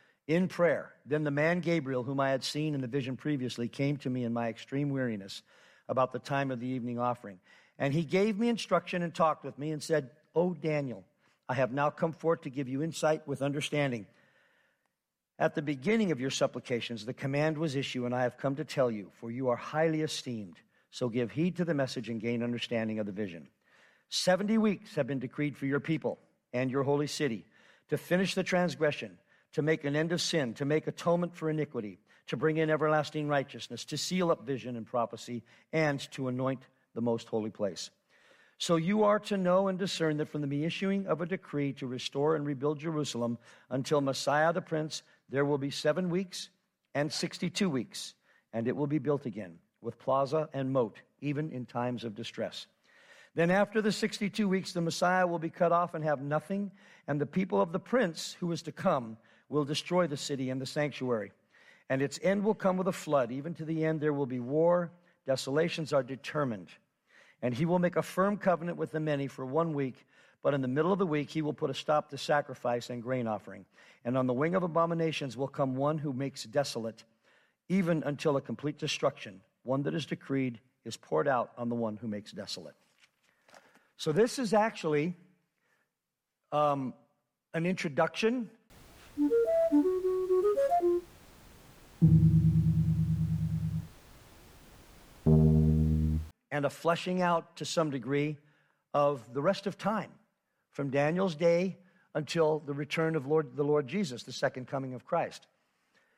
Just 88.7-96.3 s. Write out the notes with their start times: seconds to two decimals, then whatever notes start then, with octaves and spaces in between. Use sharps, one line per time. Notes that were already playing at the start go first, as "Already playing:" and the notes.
89.18 D4
89.30 A#4
89.46 E5
89.71 D4
89.83 F#4
90.03 F#4
90.28 F#4
90.43 G#4
90.56 C#5
90.70 F5
90.82 F4
92.02 E2 A2 D#3 E3
95.26 D#2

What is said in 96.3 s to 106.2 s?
and a fleshing out to some degree of the rest of time, from Daniel's day until the return of Lord, the Lord Jesus, the second coming of Christ.